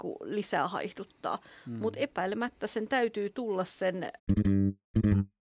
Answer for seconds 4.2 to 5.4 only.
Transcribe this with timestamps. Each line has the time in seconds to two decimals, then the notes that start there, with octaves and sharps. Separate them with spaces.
4.29 G2
4.37 G#2
4.45 G2
4.96 A2
5.04 G#2
5.12 G2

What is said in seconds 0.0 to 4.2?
kuin lisää haihduttaa. Mm. Mutta epäilemättä sen täytyy tulla sen